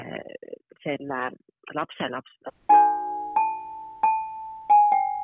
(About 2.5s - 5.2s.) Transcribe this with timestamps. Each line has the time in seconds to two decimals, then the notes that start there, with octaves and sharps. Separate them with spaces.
2.69 D#4 F#4 A4 C#5 G#5
3.36 A5
4.03 A5
4.70 G#5
4.92 G5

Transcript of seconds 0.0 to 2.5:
selle lapse, laps,